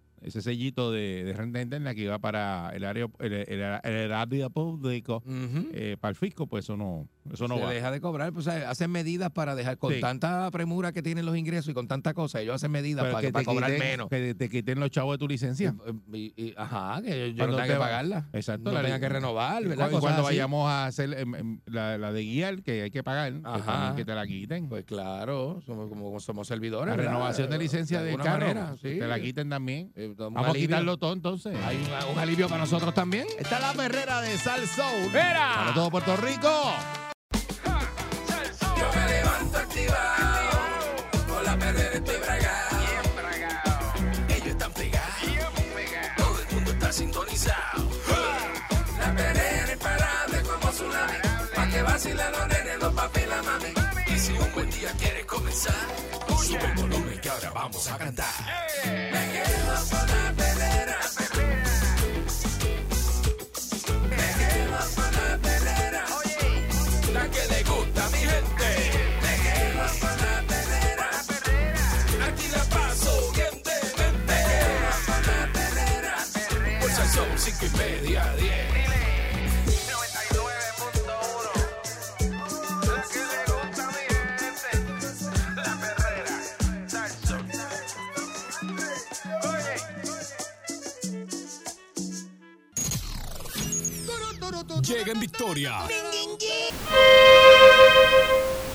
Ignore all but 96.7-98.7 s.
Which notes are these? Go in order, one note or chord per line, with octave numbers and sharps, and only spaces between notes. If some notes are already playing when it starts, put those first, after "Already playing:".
C5 D#5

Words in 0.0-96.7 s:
ese sellito de, de renta interna que iba para el área, el, el, el erario público, para el fisco, pues eso no, eso no se va. deja de cobrar, pues hacen medidas para dejar con Sí. tanta premura que tienen los ingresos y con tanta cosa, ellos hacen medidas para, para cobrar quiten, menos. que te quiten los chavos de tu licencia. Y- y- ajá, que yo, no tenga te que va- pagarla. Exacto, No la tenga que renovar, ¿verdad? Y cuando así. vayamos a hacer em, em, la, la de guiar, que hay que pagar, Ajá. que te la quiten. Pues claro, somos como somos servidores. la ¿verdad? renovación de licencia De de carro, manera, sí. te la quiten también. Eh, Vamos a quitarlo todo entonces. Hay un, un alivio para nosotros también. Esta es la perrera de Sal Soul. ¡Mira! Para todo Puerto Rico. Vacilen los nenes, los papi la mami. Y si un buen día quieres comenzar, sube el volumen que ahora vamos a cantar. Me quedo con la llega